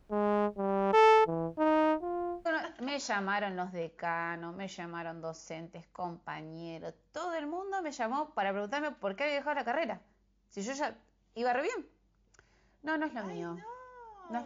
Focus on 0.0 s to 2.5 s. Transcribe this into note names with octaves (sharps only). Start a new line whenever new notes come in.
G#3
G3
A4
E3
D#4
F4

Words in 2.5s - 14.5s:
con- me llamaron los decanos, me llamaron docentes, compañeros, todo el mundo me llamó para preguntarme por qué había dejado la carrera. Si yo ya iba re bien. No, no es lo mío. No es